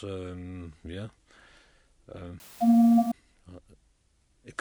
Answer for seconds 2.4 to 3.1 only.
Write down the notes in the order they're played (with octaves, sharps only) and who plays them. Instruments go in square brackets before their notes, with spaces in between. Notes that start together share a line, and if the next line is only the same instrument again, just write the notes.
[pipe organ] A#3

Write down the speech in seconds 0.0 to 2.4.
ehm, ja,